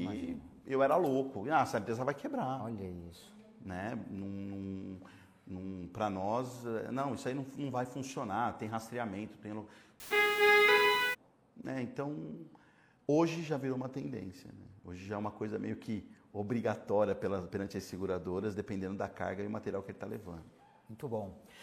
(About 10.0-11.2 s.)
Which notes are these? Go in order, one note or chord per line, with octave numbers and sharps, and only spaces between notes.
G#4
G#4
B4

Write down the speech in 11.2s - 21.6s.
Né? Então, hoje já virou uma tendência. né? Hoje já é uma coisa meio que obrigatória pela, perante as seguradoras, dependendo da carga e o material que ele está levando. Muito bom.